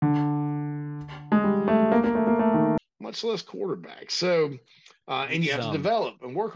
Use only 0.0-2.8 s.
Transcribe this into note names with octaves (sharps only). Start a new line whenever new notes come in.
D3
G#3
G3
A3
A#3
A#3
A3
A#3
A3
D#3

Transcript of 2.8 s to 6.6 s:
much less quarterback. So, uh, and you have to develop and work.